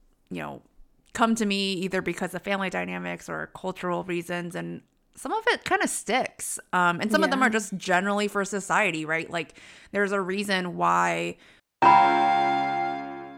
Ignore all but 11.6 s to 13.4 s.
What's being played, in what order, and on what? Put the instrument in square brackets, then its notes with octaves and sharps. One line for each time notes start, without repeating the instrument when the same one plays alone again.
[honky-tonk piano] C#2 [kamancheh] F5 [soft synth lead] G5 [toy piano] A#5 B5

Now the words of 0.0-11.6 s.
you know, come to me either because of family dynamics or cultural reasons and some of it kind of sticks um, and some of them are just generally for society right? Like there's a reason why